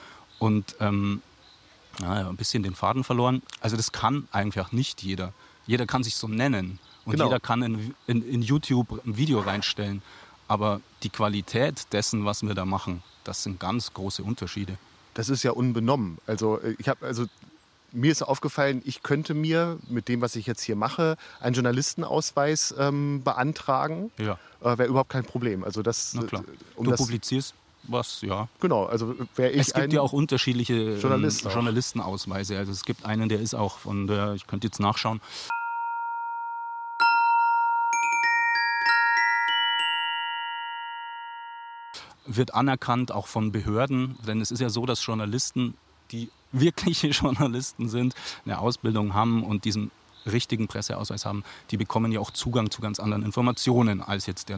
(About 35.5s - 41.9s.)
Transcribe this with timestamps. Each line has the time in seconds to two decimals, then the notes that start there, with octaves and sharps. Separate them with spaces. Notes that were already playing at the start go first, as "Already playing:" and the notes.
Already playing: A#5 F6 D#7
37.00 A#5 F6
37.93 D7
38.03 D#7
38.12 D7
38.23 A#6
38.55 G#6
38.81 G#6
38.86 A#5 F6 A#6
39.17 B6
39.48 F#7
39.79 F7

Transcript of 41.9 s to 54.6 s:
wird anerkannt auch von Behörden, denn es ist ja so, dass Journalisten, die wirkliche Journalisten sind, eine Ausbildung haben und diesen richtigen Presseausweis haben, die bekommen ja auch Zugang zu ganz anderen Informationen als jetzt der